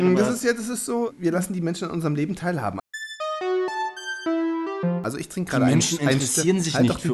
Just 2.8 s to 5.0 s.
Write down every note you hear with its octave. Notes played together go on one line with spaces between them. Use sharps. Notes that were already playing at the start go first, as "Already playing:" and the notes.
A6
D#5
F#4
A5
G6
E4
G4
F3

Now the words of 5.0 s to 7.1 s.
Also ich trinke gerade Die ein- Menschen ein interessieren Ster- sich Halt nicht doch für